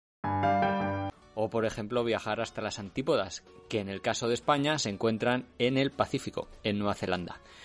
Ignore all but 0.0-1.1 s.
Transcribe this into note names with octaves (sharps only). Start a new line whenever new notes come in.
G2 G#5
G3 F5
G3 G5
G2 G5